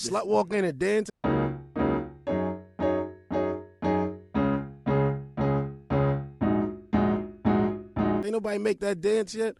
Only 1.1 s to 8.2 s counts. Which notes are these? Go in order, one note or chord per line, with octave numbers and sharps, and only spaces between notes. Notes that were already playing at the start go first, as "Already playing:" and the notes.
C#2 C#3 F#3 A#3 D#4
C#2 C#3 F#3 A#3 D#4
F#2 F#3 D#4 G#4 C#5
F#2 F#3 D#4 G#4 C#5
F#2 F#3 D#4 G#4 C#5
F#2 F#3 D#4 G#4 C#5
C#2 C#3 G#3 C#4 G#4
C#2 C#3 G#3 C#4 G#4
C#2 C#3 G#3 C#4 G#4
C#2 C#3 G#3 C#4 G#4
A#1 G#2 G#3 D#4 F#4
A#1 G#2 G#3 D#4 F#4
A#1 G#2 G#3 D#4 F#4
A#1 G#3 D#4 F#4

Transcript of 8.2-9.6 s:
Ain't nobody make that dance yet.